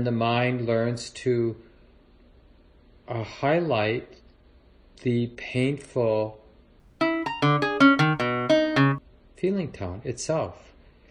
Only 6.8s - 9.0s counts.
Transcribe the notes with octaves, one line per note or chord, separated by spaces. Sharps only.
E4
A#5
D3
G#4
C#4
D#3
B2
D#4
C#3